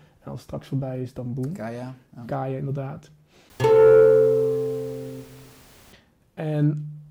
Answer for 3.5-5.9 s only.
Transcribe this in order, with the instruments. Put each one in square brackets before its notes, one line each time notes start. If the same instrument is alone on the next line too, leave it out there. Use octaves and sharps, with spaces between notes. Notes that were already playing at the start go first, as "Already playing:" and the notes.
[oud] C3 A4